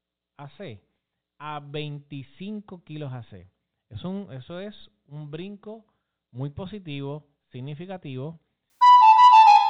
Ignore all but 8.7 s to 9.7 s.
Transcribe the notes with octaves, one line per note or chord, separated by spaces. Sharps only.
B5
A5
B5
A5
G#5